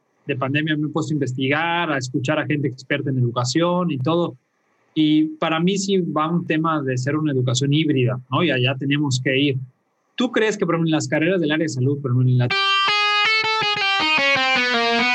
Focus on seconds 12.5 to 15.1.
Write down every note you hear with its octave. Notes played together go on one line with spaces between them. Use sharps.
G4
G#4
A4
A4
G#4
G#4
G4
D#4
C#4
C4
B3
A#3
B3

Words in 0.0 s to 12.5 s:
de pandemia me he puesto a investigar, a escuchar a gente experta en educación y todo. Y para mí sí va un tema de ser una educación híbrida, ¿no? Y allá tenemos que ir. ¿Tú crees que, por ejemplo, en las carreras del área de salud, ejemplo, en la